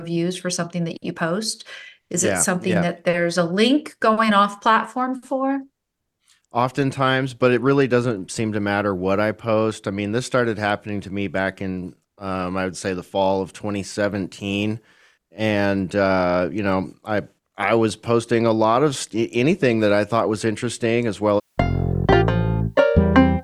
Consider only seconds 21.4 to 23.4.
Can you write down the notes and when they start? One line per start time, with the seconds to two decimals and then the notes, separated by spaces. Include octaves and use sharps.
21.59 F1 F5
22.09 A1 F4 G4
22.28 F3
22.77 A#4 C#5 D5
22.96 E2 G3
23.16 C4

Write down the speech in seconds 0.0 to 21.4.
views for something that you post. Is yeah, it something yeah. that there's a link going off platform for? Oftentimes, but it really doesn't seem to matter what I post. I mean, this started happening to me back in um, I would say the fall of 2017, and uh, you know, I I was posting a lot of st- anything that I thought was interesting, as well